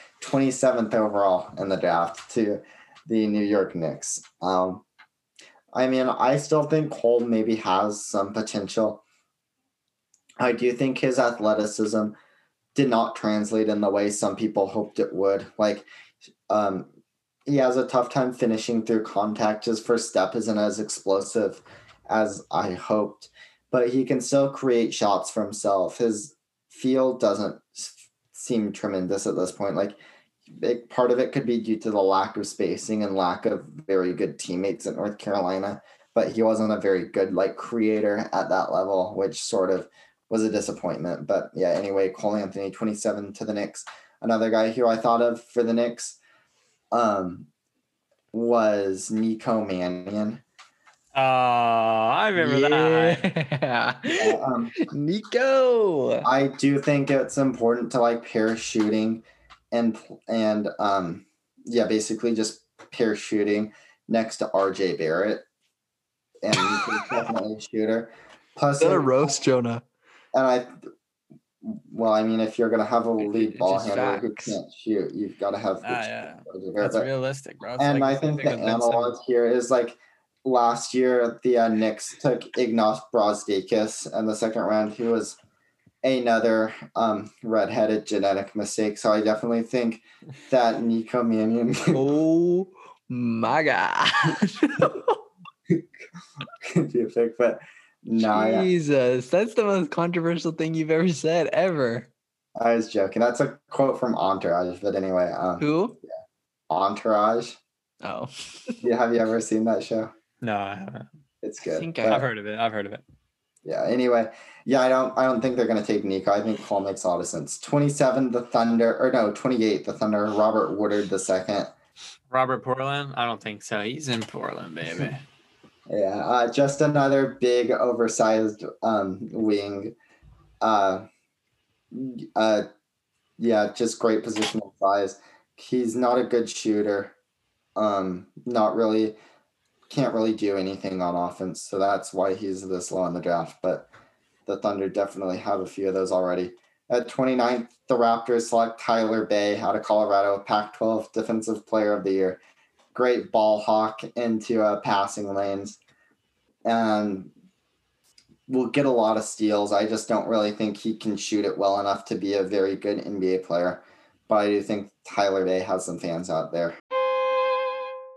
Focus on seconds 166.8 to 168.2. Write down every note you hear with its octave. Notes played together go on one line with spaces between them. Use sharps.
C5 G#5